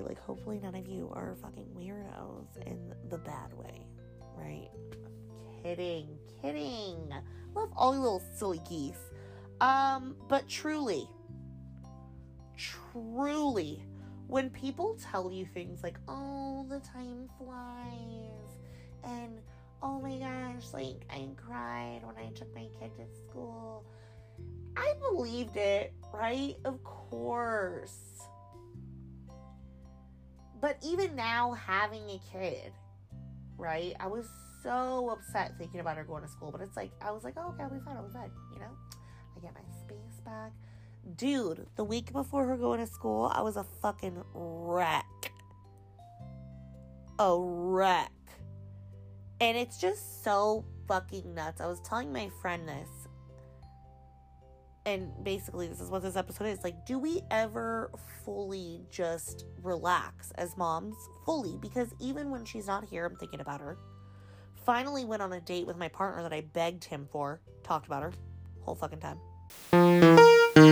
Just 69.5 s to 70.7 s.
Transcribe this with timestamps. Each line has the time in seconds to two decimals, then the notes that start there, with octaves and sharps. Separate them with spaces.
69.73 F3
70.02 E3
70.17 A#4
70.56 D#3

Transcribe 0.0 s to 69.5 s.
Like, hopefully, none of you are fucking weirdos in the bad way, right? Kidding, kidding. Love all you little silly geese. Um, but truly, truly, when people tell you things like, oh, the time flies, and oh my gosh, like I cried when I took my kid to school. I believed it, right? Of course. But even now, having a kid, right? I was so upset thinking about her going to school, but it's like, I was like, oh, okay, be fine, I'll be fine, you know? I get my space back. Dude, the week before her going to school, I was a fucking wreck. A wreck. And it's just so fucking nuts. I was telling my friend this. And basically, this is what this episode is. Like, do we ever fully just relax as moms? Fully. Because even when she's not here, I'm thinking about her. Finally went on a date with my partner that I begged him for. Talked about her. Whole fucking time.